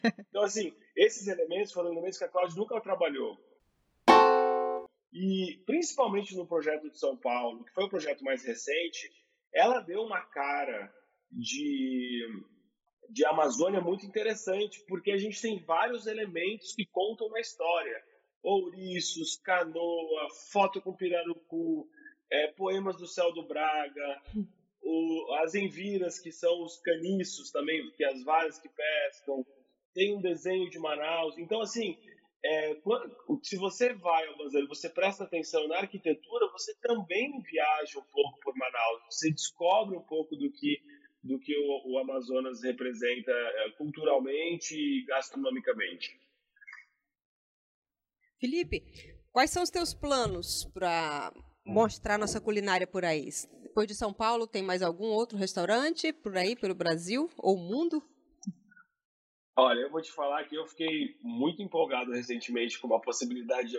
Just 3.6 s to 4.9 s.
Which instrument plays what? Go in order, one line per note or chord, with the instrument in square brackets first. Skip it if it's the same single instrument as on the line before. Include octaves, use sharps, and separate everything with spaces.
[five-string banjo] C4 F#4 A4